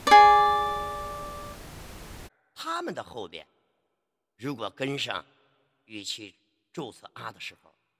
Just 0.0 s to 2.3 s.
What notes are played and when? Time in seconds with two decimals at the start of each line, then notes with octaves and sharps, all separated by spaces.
0.07 G#4 D5